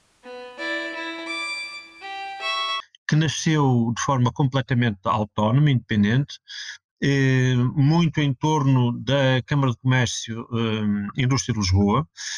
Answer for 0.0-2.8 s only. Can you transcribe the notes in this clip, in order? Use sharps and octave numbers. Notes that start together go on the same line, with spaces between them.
B3
E4 D5
E4
D6
G4
E5 C#6